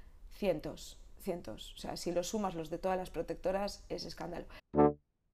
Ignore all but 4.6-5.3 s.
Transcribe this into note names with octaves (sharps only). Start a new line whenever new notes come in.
D2 D3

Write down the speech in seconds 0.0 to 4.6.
cientos, cientos. O sea, si los sumas los de todas las protectoras, es escándalo.